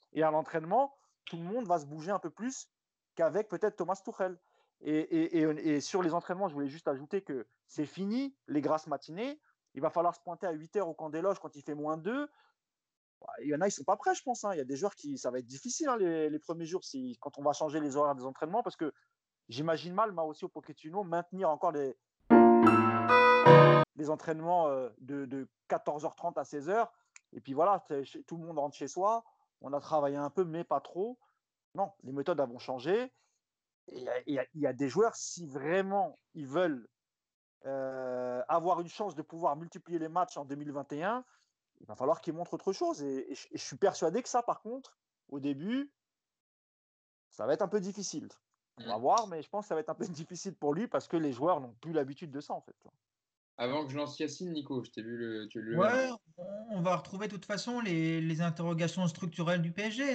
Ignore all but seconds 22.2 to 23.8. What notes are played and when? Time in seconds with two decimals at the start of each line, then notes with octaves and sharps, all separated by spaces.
22.30 A#3 D4 F4
22.62 A2 E6
23.09 B4 D#6
23.46 A#1 D3 D#4 B4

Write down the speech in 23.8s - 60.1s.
entraînements euh, de, 14h30 à 16h. Et puis voilà, tout le monde rentre chez soi. On a travaillé un peu, mais pas trop. Non, les méthodes vont changé. Il y, a des joueurs, si vraiment ils veulent euh, avoir une chance de pouvoir multiplier les matchs en 2021, il va falloir qu'ils montrent autre chose. Et, je suis persuadé que ça, par contre, au début, ça va être un peu difficile. On va voir, mais je pense que ça va être un peu difficile pour lui parce que les joueurs n'ont plus l'habitude de ça, en fait. Avant que je lance Yacine, Nico, je t'ai vu le. Tu ouais, on va retrouver de toute façon les, interrogations structurelles du PSG.